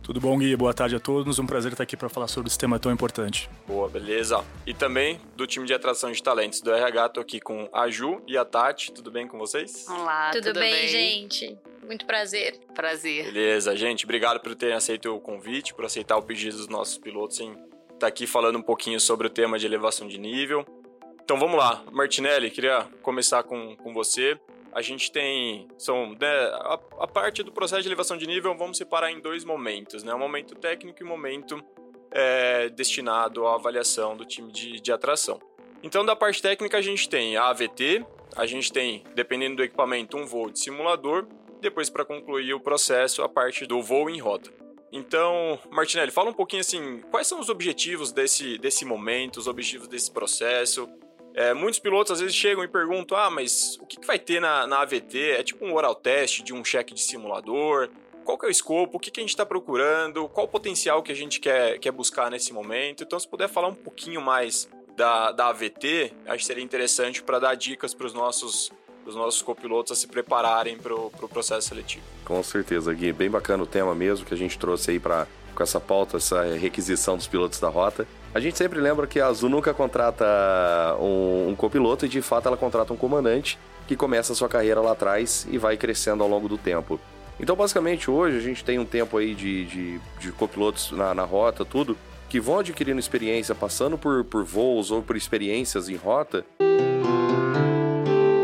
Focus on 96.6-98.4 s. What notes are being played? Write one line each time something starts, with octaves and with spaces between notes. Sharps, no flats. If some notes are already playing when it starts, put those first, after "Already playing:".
Already playing: E3 G4
C3
B2 F4
C3
D3 E4
A3 C4 G4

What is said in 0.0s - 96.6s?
Tudo bom, Gui? Boa tarde a todos. Um prazer estar aqui para falar sobre esse tema tão importante. Boa, beleza. E também do time de atração de talentos do RH, tô aqui com a Ju e a Tati. Tudo bem com vocês? Olá, tudo, tudo bem, bem, gente? Muito prazer. Prazer. Beleza, gente. Obrigado por terem aceito o convite, por aceitar o pedido dos nossos pilotos em estar aqui falando um pouquinho sobre o tema de elevação de nível. Então vamos lá, Martinelli, queria começar com, com você. A gente tem. São, né, a, a, parte do processo de elevação de nível, vamos separar em dois momentos, né? Um momento técnico e um momento é, destinado à avaliação do time de, de atração. Então, da parte técnica, a gente tem a AVT, a gente tem, dependendo do equipamento, um voo de simulador, depois, para concluir o processo, a parte do voo em rota. Então, Martinelli, fala um pouquinho assim, quais são os objetivos desse, desse momento, os objetivos desse processo? É, muitos pilotos às vezes chegam e perguntam: ah, mas o que, que vai ter na, na AVT? É tipo um oral test de um cheque de simulador? Qual que é o escopo? O que, que a gente está procurando? Qual o potencial que a gente quer, quer buscar nesse momento? Então, se puder falar um pouquinho mais da, da AVT, acho que seria interessante para dar dicas para os nossos os nossos copilotos a se prepararem para o pro processo seletivo. Com certeza, Gui. Bem bacana o tema mesmo que a gente trouxe aí para com essa pauta, essa requisição dos pilotos da rota. A gente sempre lembra que a Azul nunca contrata um, um copiloto e de fato ela contrata um comandante que começa a sua carreira lá atrás e vai crescendo ao longo do tempo. Então, basicamente, hoje a gente tem um tempo aí de, de, de copilotos na, na rota, tudo, que vão adquirindo experiência, passando por, por voos ou por experiências em rota,